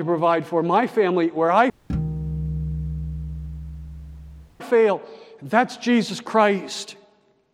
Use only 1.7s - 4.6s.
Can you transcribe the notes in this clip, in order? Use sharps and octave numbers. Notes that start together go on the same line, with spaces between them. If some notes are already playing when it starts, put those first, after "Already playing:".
C#2 D#3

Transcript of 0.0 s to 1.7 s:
provide for my family where I